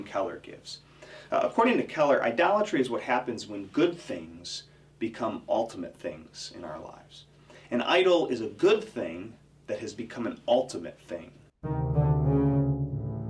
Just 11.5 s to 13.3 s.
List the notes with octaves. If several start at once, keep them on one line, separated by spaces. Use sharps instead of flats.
D2 C3 D#3
D3
C#3
A1 A2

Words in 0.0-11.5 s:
Keller gives. Uh, according to Keller, idolatry is what happens when good things become ultimate things in our lives. An idol is a good thing that has become an ultimate thing